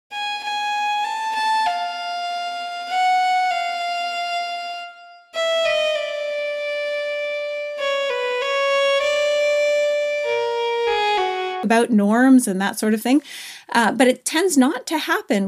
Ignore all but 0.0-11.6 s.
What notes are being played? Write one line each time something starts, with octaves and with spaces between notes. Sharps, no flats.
G#5
G#5
A5
A5
F5
F#5
F5
E5
D#5
D5
C#5
B4
C#5
D5
A#4
G#4
F#4